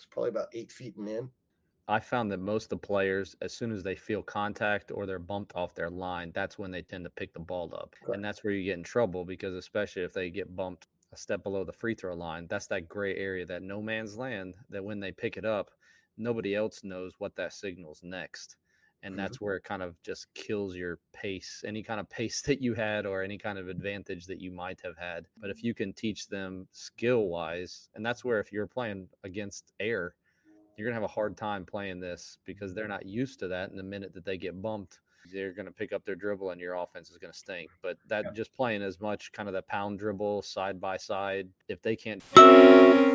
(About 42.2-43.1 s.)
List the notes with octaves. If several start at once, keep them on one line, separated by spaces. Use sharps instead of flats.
C4 C#4 F#4 A#4 E5 E6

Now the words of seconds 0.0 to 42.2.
It's probably about eight feet and in. I found that most of the players, as soon as they feel contact or they're bumped off their line, that's when they tend to pick the ball up. Correct. And that's where you get in trouble because, especially if they get bumped a step below the free throw line, that's that gray area, that no man's land, that when they pick it up, nobody else knows what that signals next. And mm-hmm. that's where it kind of just kills your pace, any kind of pace that you had or any kind of advantage that you might have had. But if you can teach them skill wise, and that's where if you're playing against air, you're going to have a hard time playing this because they're not used to that. And the minute that they get bumped, they're going to pick up their dribble and your offense is going to stink. But that yeah. just playing as much kind of the pound dribble side by side, if they can't